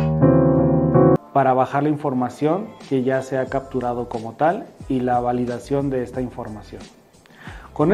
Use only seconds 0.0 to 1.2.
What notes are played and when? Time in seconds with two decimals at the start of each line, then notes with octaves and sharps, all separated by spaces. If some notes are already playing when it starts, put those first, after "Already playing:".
Already playing: D#2
0.21 C#3 E3 C4 F#4
0.58 D#2
0.94 C#3 E3 C4 F#4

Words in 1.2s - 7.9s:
para bajar la información que ya se ha capturado como tal y la validación de esta información. Con